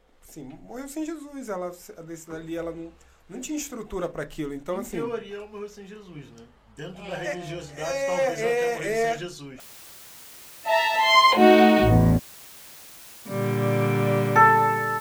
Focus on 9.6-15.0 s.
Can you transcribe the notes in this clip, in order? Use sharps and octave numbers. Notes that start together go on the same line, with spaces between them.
E5 A5 A#5
C6
A3 D#4 F#4
A1 E2
A#2 D3 G3
A4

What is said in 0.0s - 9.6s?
assim, morreu sem Jesus. Ela, desse dali, ela não, não tinha estrutura para aquilo. Então, em assim. teoria, ela morreu sem Jesus, né? Dentro da é, religiosidade, é, talvez ela tenha morrido é, sem Jesus.